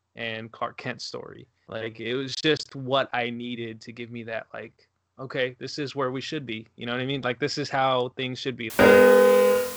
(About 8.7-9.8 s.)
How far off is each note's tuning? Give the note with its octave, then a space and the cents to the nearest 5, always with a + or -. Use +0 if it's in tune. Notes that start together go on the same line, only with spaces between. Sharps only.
G#3 -25 B3 +25 A#4 +0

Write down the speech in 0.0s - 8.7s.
and Clark Kent story. Like it was just what I needed to give me that like, okay, this is where we should be. You know what I mean? Like this is how things should be.